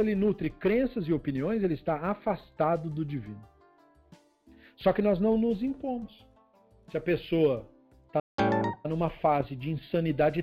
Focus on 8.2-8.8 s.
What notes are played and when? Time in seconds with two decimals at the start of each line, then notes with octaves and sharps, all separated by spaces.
8.38 A2 G3 C#4 G5
8.52 A5
8.64 A#5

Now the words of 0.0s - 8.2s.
ele nutre crenças e opiniões, ele está afastado do divino. Só que nós não nos impomos. Se a pessoa está